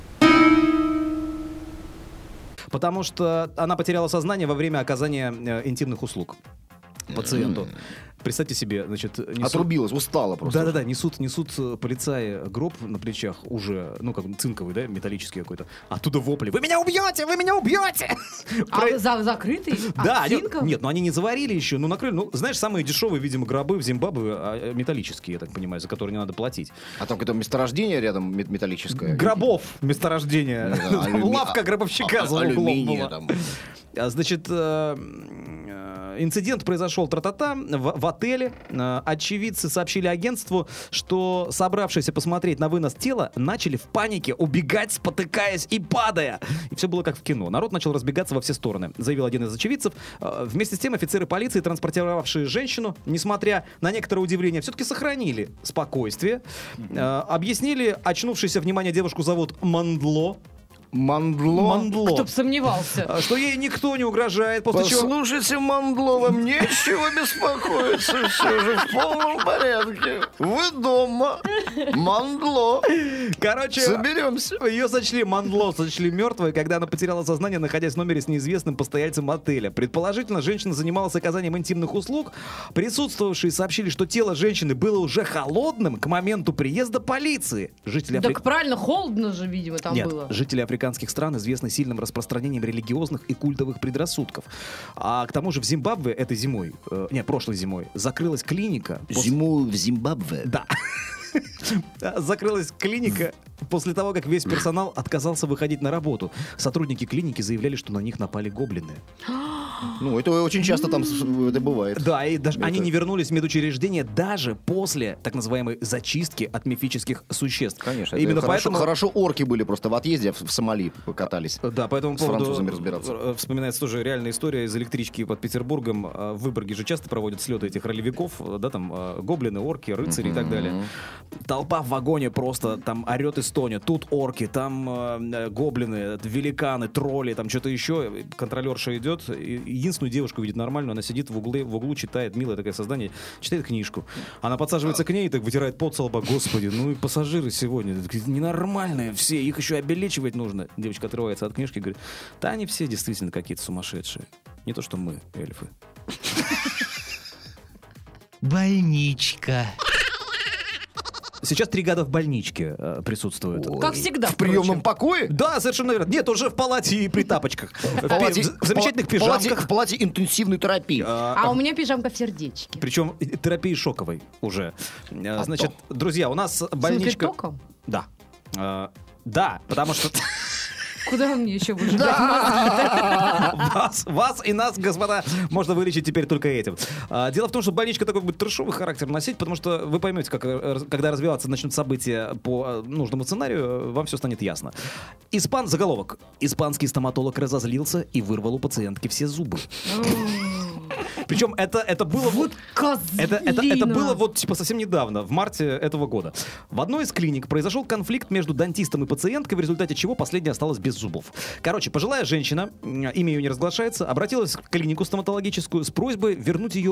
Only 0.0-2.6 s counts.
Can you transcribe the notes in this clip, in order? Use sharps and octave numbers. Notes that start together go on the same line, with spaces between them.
D#4 E4